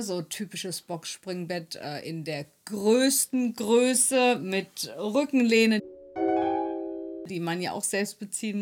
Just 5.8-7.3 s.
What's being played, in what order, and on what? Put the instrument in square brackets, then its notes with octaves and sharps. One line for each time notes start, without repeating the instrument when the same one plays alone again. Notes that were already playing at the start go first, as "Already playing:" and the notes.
Already playing: [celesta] D4 F#4 A4 C#5
[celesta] E4 G4 C5 D#5 [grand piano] F#5
[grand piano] F#5
G#5
G5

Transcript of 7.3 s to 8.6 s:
die man ja auch selbst beziehen